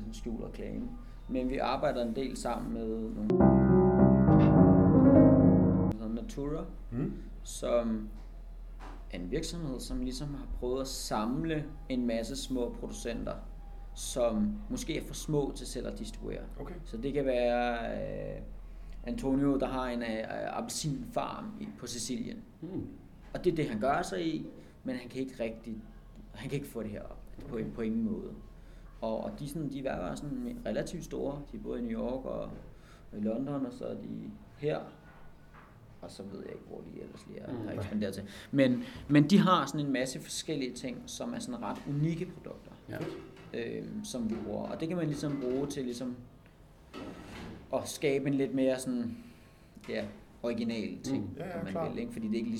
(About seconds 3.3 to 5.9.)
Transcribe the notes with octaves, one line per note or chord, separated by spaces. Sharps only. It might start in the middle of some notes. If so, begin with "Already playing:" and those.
Already playing: C3 F#3 F4
C2
F#3
C2
G#1
F#2
G#1
C4
C#4
G#1 C4 D#4
F#2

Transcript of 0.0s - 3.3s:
er sådan skjult reklame, men vi arbejder en del sammen med nogle,